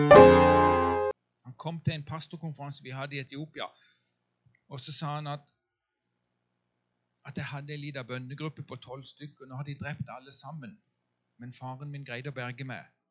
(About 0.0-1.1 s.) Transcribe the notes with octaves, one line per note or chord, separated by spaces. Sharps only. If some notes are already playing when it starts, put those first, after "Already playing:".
Already playing: D3
D5
F2 G#4 C5